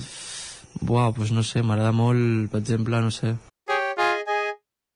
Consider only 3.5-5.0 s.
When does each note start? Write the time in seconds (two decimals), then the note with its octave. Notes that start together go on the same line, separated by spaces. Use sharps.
3.68 G4 G#4 C#5 G5
3.98 F4 G#4 D#5 G#5
4.27 G#4 D#5 G#5